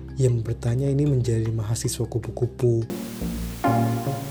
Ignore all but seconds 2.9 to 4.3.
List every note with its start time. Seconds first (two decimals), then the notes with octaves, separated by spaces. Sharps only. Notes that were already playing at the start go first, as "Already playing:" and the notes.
Already playing: A#2 G3 C#4 F4
3.21 A#1
3.64 A#2 G3 C#4 F4
4.07 C#3